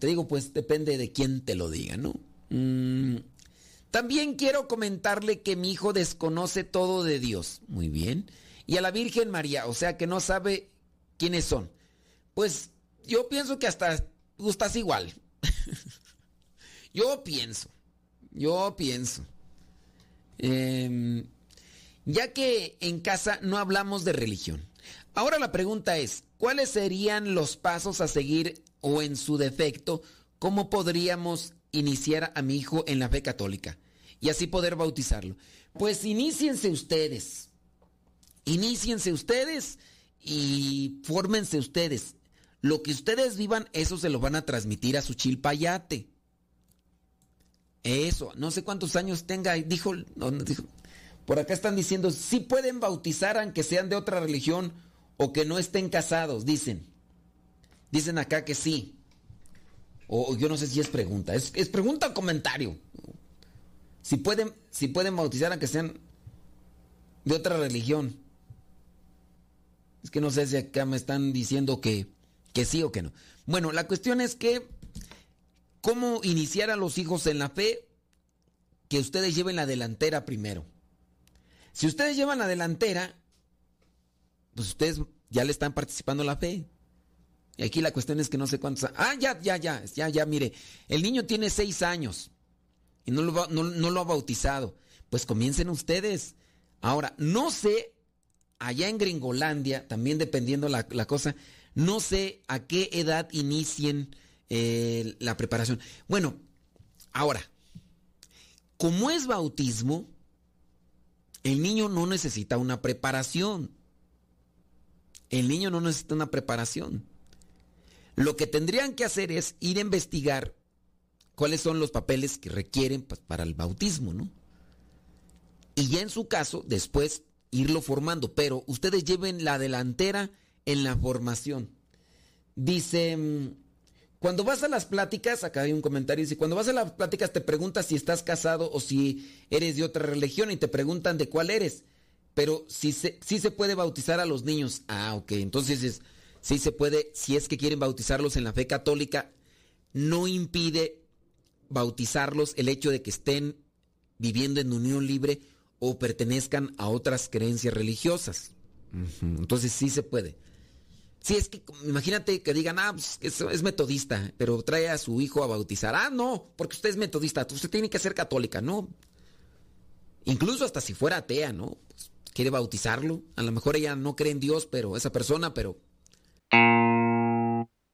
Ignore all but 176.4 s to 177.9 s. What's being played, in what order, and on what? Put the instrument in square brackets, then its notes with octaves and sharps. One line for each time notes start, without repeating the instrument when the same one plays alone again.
[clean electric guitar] A#2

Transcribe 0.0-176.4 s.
Te digo, pues depende de quién te lo diga, ¿no? Mm, también quiero comentarle que mi hijo desconoce todo de Dios. Muy bien. Y a la Virgen María, o sea que no sabe quiénes son. Pues yo pienso que hasta gustas igual. yo pienso. Yo pienso. Eh, ya que en casa no hablamos de religión. Ahora la pregunta es, ¿cuáles serían los pasos a seguir o en su defecto, cómo podríamos iniciar a mi hijo en la fe católica y así poder bautizarlo? Pues iníciense ustedes, iníciense ustedes y fórmense ustedes. Lo que ustedes vivan, eso se lo van a transmitir a su chilpayate. Eso, no sé cuántos años tenga, dijo, por acá están diciendo, si pueden bautizar aunque sean de otra religión o que no estén casados, dicen. Dicen acá que sí. O yo no sé si es pregunta. Es, pregunta o comentario. Si pueden, si pueden bautizar aunque sean de otra religión. Es que no sé si acá me están diciendo que, que sí o que no. Bueno, la cuestión es que, ¿cómo iniciar a los hijos en la fe? Que ustedes lleven la delantera primero. Si ustedes llevan la delantera, pues ustedes ya le están participando la fe. Y aquí la cuestión es que no sé cuántos. Ah, ya, ya, ya, ya, ya, mire. El niño tiene seis años y no lo, no, lo ha bautizado. Pues comiencen ustedes. Ahora, no sé, allá en Gringolandia, también dependiendo la, la cosa, no sé a qué edad inicien eh, la preparación. Bueno, ahora, como es bautismo, el niño no necesita una preparación. El niño no necesita una preparación. Lo que tendrían que hacer es ir a investigar cuáles son los papeles que requieren pues, para el bautismo, ¿no? Y ya en su caso, después irlo formando. Pero ustedes lleven la delantera en la formación. Dice mm, cuando vas a las pláticas, acá hay un comentario, dice, cuando vas a las pláticas te preguntas si estás casado o si eres de otra religión y te preguntan de cuál eres. Pero si se, si se puede bautizar a los niños. Ah, ok. Entonces es, sí se puede, si es que quieren bautizarlos en la fe católica, no impide bautizarlos el hecho de que estén viviendo en unión libre o pertenezcan a otras creencias religiosas. Entonces sí se puede. Si es que imagínate que digan, ah, pues, es, metodista, pero trae a su hijo a bautizar. Ah, no, porque usted es metodista, usted tiene que ser católica, ¿no? Incluso hasta si fuera atea, ¿no? Pues, quiere bautizarlo. A lo mejor ella no cree en Dios, pero esa persona, pero...